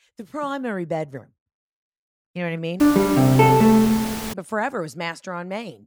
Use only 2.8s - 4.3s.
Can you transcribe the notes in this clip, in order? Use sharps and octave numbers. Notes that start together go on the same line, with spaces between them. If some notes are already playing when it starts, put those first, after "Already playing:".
Already playing: D4
G3
C3
A4
A3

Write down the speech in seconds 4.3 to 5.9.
But forever it was master on main.